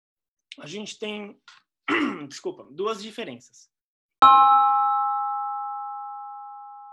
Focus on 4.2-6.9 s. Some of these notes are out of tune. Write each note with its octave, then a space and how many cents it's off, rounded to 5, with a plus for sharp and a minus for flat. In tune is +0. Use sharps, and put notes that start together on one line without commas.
G#5 -25 C6 +30 E6 +0